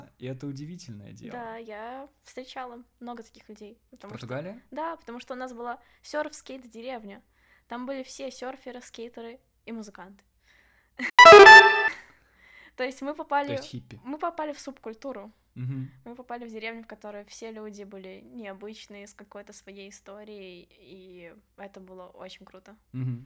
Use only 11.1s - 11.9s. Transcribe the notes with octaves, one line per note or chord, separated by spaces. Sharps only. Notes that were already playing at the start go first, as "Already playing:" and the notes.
B5
E5
G#4
G4
A5